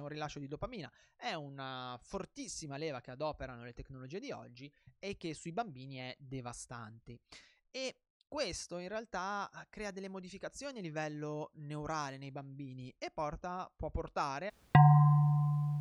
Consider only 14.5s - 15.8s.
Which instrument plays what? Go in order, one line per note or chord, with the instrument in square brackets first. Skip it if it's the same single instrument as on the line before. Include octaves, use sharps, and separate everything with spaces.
[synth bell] D3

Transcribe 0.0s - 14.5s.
un rilascio di dopamina, è una fortissima leva che adoperano le tecnologie di oggi e che sui bambini è devastante. E questo in realtà crea delle modificazioni a livello neurale nei bambini e porta, può portare